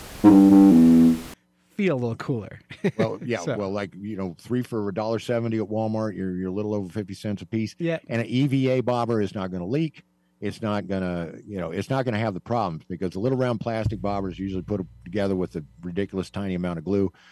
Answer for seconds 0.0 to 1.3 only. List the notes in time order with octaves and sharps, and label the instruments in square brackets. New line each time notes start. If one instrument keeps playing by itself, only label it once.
[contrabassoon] G#2
G2
G2
E2